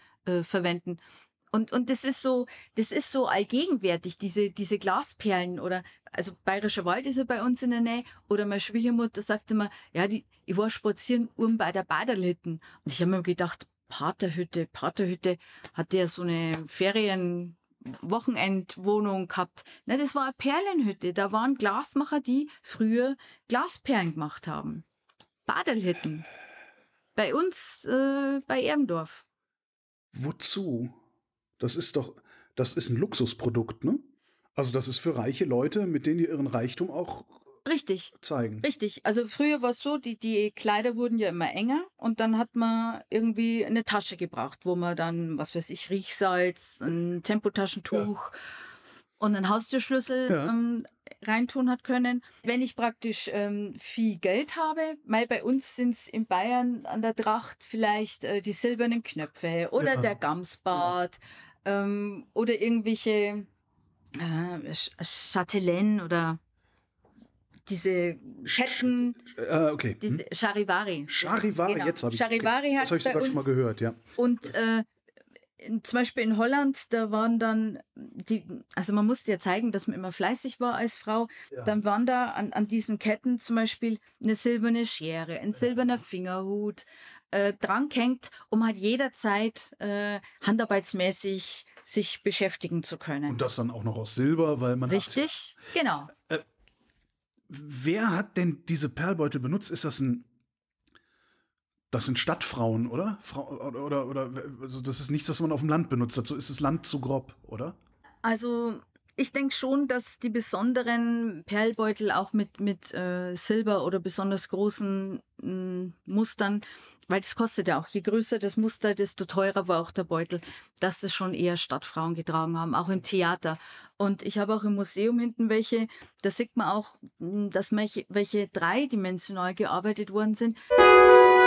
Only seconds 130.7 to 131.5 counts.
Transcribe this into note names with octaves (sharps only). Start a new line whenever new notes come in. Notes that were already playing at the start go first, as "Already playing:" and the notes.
Already playing: B4 D5
F#4 G#4
B4